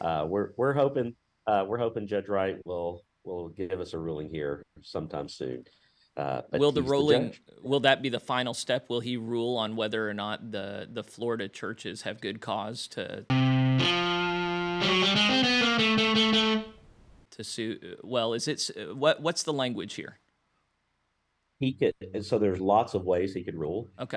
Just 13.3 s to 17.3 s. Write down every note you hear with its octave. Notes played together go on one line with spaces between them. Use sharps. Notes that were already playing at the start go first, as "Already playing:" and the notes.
Already playing: C3
F3
G3
F#3
G3
G#3
C4
B3
A#3
A3
A3
A3
A3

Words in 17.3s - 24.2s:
to sue? Well, is it what what's the language here? he could and so there's lots of ways he could rule Okay.